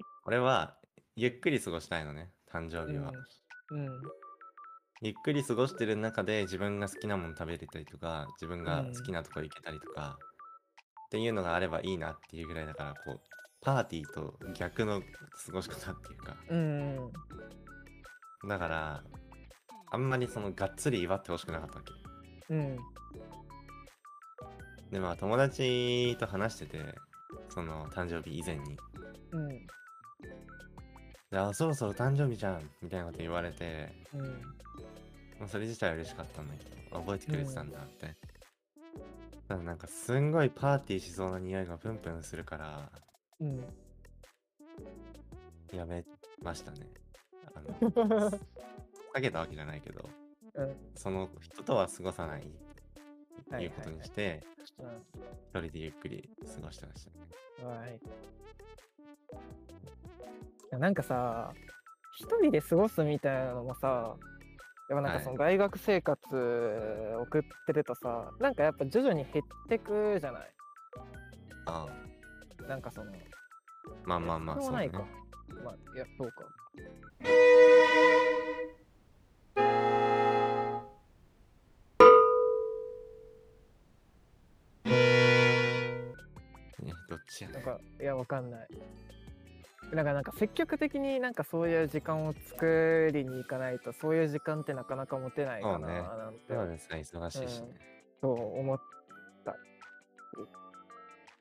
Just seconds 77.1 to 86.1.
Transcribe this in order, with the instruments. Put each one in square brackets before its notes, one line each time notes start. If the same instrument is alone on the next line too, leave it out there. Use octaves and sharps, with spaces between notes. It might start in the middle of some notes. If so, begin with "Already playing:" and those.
[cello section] D#4 B4
[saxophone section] A#2 C4 G#4
[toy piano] A4 B4 B5
[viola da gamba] B2 A#4 B4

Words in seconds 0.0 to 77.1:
俺は、ゆっくり過ごしたいのね、誕生日は。うん。ゆっくり過ごしてる中で自分が好きなもの食べれたりとか、自分が好きなとこ行けたりとか、っていうのがあればいいなっていうぐらいだから、こう、パーティーと逆の過ごし方っていうか、うん。だから、あんまりそのがっつり祝ってほしくなかったわけ。うん。で、まあ友達と話してて、その誕生日以前に。うん。で、あ、そろそろ誕生日じゃんみたいなこと言われて、うん。まあ、それ自体は嬉しかったんだけど、覚えてくれてたんだって。ただなんかすんごいパーティーしそうな匂いがプンプンするから、うん。やめましたね。あの、避けたわけじゃないけど、うん。その人とは過ごさない、はいいうことにして、うん。一人でゆっくり過ごしてましたね。はい。なんかさ、一人で過ごすみたいなのもさ、やっぱなんかその大学生活送ってるとさ、なんかやっぱ徐々に減ってくじゃない？あなんかその、あ、まあまあまあ、そうないか。。まあ、いや、そうか。